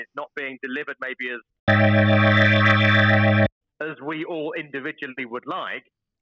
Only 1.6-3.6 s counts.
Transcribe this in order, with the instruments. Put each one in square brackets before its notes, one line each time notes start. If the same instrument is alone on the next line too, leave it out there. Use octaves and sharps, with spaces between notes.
[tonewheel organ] G#2 C#5 D#5 E5 G5 A6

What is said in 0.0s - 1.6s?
it's not being delivered maybe as